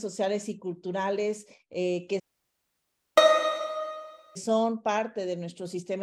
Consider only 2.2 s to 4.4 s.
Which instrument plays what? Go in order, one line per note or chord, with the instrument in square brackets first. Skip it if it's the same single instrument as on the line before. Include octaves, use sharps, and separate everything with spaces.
[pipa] D#5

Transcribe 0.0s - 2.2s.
sociales y culturales eh, que